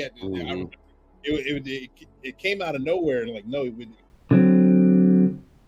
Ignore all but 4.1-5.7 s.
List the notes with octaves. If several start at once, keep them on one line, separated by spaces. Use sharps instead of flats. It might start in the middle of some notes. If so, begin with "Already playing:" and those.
D3 F#3 C4